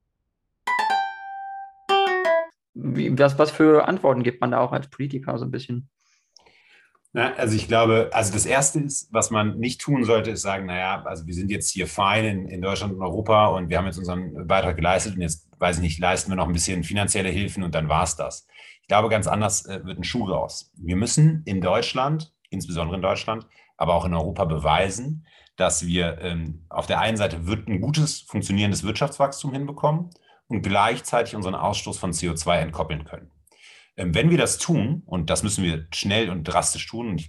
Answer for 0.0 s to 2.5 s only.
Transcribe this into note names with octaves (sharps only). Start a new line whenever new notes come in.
B5
A5
G5
G4
F#4
E4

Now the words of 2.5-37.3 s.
wie, was, was für Antworten gibt man da auch als Politiker so ein bisschen? Na, also ich glaube, also das Erste ist, was man nicht tun sollte, ist sagen, naja, also wir sind jetzt hier fein in, in Deutschland und Europa und wir haben jetzt unseren Beitrag geleistet und jetzt, weiß ich nicht, leisten wir noch ein bisschen finanzielle Hilfen und dann war es das. Ich glaube, ganz anders äh, wird ein Schuh raus. Wir müssen in Deutschland, insbesondere in Deutschland, aber auch in Europa beweisen, dass wir ähm, auf der einen Seite wird ein gutes, funktionierendes Wirtschaftswachstum hinbekommen und gleichzeitig unseren Ausstoß von CO2 entkoppeln können. Ähm, wenn wir das tun, und das müssen wir schnell und drastisch tun, und ich